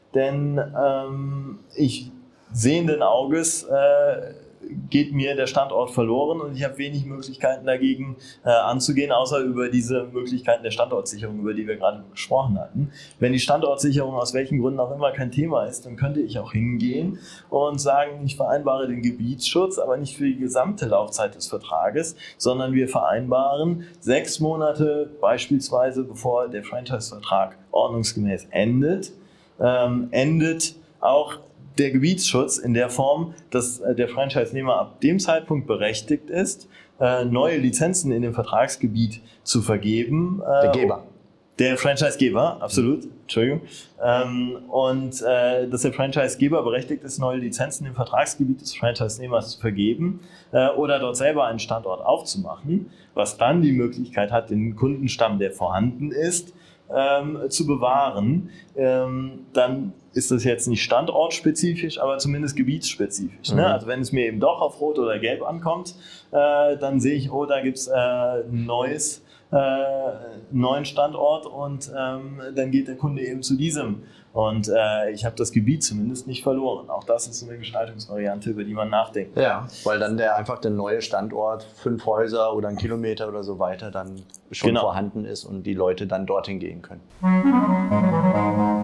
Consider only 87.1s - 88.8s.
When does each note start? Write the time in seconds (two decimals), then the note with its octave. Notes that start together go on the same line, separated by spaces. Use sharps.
87.23 F#3
87.44 C#4
87.52 B3
87.60 G#3
87.68 F#3
87.90 G#2 G#3
88.01 F#3
88.12 E3
88.23 F#3
88.33 G#2 G#3
88.55 G#2 G#3